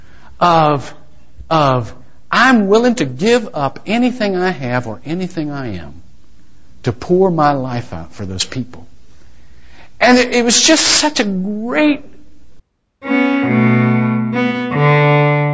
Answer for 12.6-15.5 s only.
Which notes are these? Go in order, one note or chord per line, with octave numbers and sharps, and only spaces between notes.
B3 C#4
B2 A3
B3
D3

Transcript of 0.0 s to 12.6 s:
of, of, I'm willing to give up anything I have or anything I am to pour my life out for those people. And it, it was just such a great,